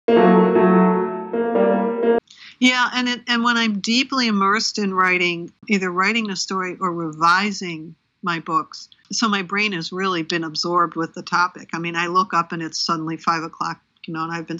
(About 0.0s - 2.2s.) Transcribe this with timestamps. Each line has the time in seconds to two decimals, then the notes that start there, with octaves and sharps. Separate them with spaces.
0.08 A#3
0.16 F#3 A3
0.55 F#3 A3
1.33 A#3
1.55 G3 A#3
2.03 A#3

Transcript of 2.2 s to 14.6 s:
Yeah, and it, and when I'm deeply immersed in writing, either writing a story or revising my books, so my brain has really been absorbed with the topic. I mean, I look up and it's suddenly five o'clock, you know, and I've been